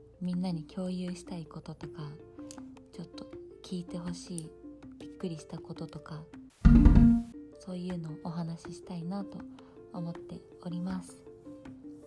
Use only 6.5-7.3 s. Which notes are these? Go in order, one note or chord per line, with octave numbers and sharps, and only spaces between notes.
A#3
D4
A#3
A#3